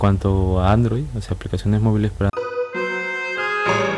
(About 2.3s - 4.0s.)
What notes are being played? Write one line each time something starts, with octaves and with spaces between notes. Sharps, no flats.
B4 D#6
F#3 C5
G#4 D#6 F6
A1 G3 C#5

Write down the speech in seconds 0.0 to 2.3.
cuanto a Android o sea aplicaciones móviles para